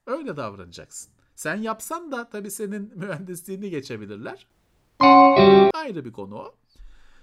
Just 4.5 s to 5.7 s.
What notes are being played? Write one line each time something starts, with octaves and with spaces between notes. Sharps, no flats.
C#4 F#5 C6
G3 F#4 G4 E5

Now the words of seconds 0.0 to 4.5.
Öyle davranacaksın. Sen yapsan da tabii senin mühendisliğini geçebilirler.